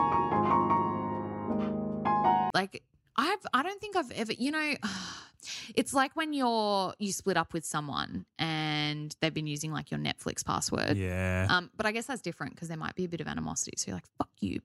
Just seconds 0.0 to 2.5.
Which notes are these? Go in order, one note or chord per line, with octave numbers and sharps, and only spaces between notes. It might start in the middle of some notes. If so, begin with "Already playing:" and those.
Already playing: F1 D#2 D#3 G#5 A#5 C#6
A#5 C#6
G#1 G#2 F3 G#5 C6
C6
A#5 C#6
A#5 C#6
D#2 D#3 G#3
G#5 C6
F#5 A#5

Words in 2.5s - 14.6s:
Like, I've, I don't think I've ever, you know, it's like when you're you split up with someone and they've been using like your Netflix password. Yeah. Um, but I guess that's different because there might be a bit of animosity. So you're like, fuck you.